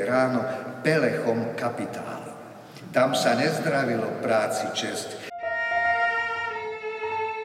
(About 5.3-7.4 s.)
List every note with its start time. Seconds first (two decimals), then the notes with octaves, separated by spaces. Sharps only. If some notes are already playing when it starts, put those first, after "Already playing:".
Already playing: F5
5.43 A#4 E5
5.71 F5
5.85 F5
5.99 F5
6.17 A#5
6.36 A#5
6.55 A4 A#5
7.03 A#5
7.11 A5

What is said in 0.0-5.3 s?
ráno pelechom kapitálu. Tam sa nezdravilo práci čest,